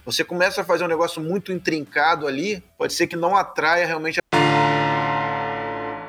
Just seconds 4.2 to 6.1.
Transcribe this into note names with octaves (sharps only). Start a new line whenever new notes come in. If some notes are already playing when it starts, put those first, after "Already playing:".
A1 D3 F4 F5 A#5